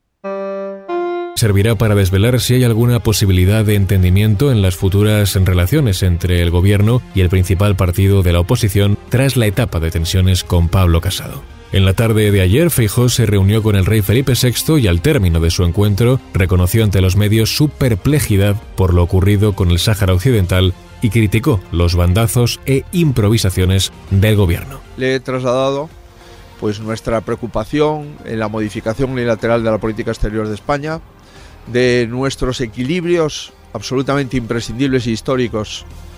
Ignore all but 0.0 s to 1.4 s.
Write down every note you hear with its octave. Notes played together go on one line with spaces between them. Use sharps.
G3
F4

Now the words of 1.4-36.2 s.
servirá para desvelar si hay alguna posibilidad de entendimiento en las futuras relaciones entre el gobierno y el principal partido de la oposición tras la etapa de tensiones con Pablo Casado. En la tarde de ayer, Feijó se reunió con el rey Felipe VI y al término de su encuentro reconoció ante los medios su perplejidad por lo ocurrido con el Sáhara Occidental y criticó los bandazos e improvisaciones del gobierno. Le he trasladado pues nuestra preocupación en la modificación unilateral de la política exterior de España, de nuestros equilibrios absolutamente imprescindibles e históricos